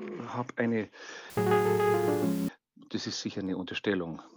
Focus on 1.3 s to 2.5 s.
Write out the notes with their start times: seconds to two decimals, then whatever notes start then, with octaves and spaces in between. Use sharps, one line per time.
1.37 A2 F#3 G#4
1.46 F#4
1.51 G#4
1.65 A4
1.80 G#4
1.94 F4
2.08 D4
2.22 F3 G#3 C#4